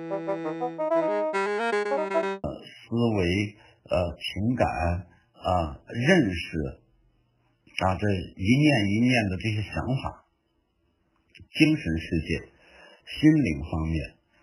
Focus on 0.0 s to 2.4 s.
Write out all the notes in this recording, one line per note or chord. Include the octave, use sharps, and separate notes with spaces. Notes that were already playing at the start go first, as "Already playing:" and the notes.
Already playing: E3
G3
G3
D#3
B3
D#4
E3 E4
D#4
G#3
G3
G#3
A#3
G#3
G#3
C#4
G3 D#4
G3
E4
G3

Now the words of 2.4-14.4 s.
思维、呃情感啊、认识啊这一念一念的这些想法，精神世界、心灵方面，